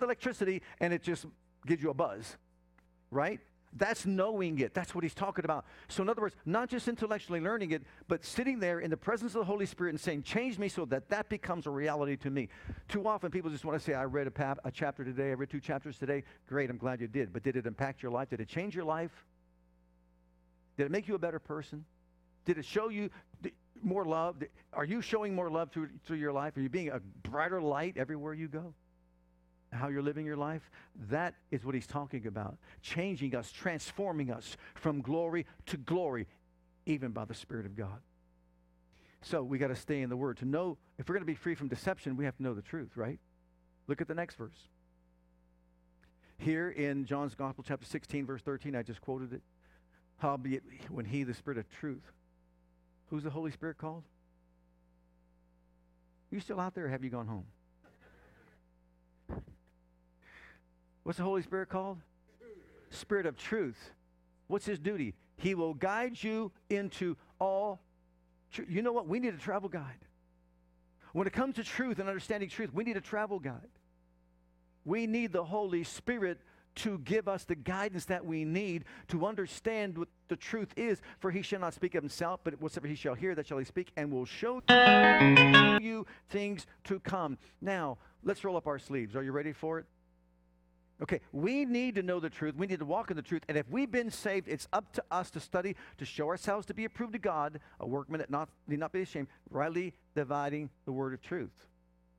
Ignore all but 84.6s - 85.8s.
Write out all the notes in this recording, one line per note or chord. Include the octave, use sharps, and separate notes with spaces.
B3
G#3
D#4
C#3
C#3 B4
G#3 C#5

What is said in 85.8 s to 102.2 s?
you things to come. Now, let's roll up our sleeves. Are you ready for it? Okay, we need to know the truth. We need to walk in the truth. And if we've been saved, it's up to us to study, to show ourselves to be approved to God, a workman that not, need not be ashamed, rightly dividing the word of truth.